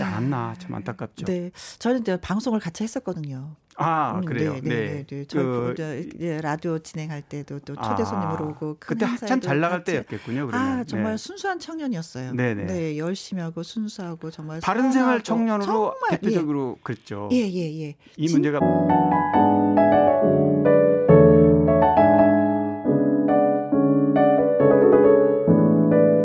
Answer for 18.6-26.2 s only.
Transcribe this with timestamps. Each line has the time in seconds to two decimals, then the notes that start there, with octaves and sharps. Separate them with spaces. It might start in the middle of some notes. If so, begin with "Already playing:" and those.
Already playing: F#2 E3 B3 D4 E5 G#5
18.89 F#5 A5
19.11 G#5 B5
19.33 G#2 G#3 B3 D4 F#5 A5
19.77 E5 G#5
19.92 D5 F#5
20.07 C#5 E5
20.22 F#2 D3 G#3
20.65 B4 D5
21.08 E2 D3 A3 A4 C#5
21.67 C#5 E5
21.82 F#5 A5
21.97 G#2 G#3 D4 E5 G#5
22.19 E5 G#5
22.84 C#3 G#3 B3 D4
23.28 D5 F#5
23.72 D3 G#3 C#4
24.16 D5 F#5
24.38 B4 D5
24.60 C#3 G#3 D4 A4 C#5
24.70 G#4 B4
24.81 F#4 A4
24.92 G#4 B4
25.04 A4 C#5
25.47 A2 E3 G#3 B3 D4
25.91 B4 D5